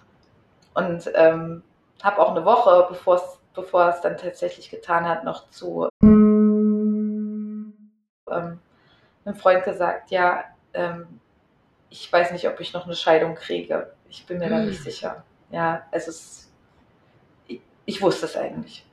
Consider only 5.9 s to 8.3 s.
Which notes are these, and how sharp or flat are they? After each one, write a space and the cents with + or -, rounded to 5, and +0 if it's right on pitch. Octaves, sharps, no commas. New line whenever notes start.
G#3 +35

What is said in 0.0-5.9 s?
Und ähm, habe auch eine Woche, bevor es bevor er es dann tatsächlich getan hat, noch zu